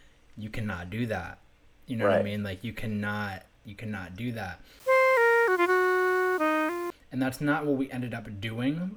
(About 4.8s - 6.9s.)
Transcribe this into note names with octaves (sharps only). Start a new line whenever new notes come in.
C5
A#4
F#4
F4
F#4
D#4
F4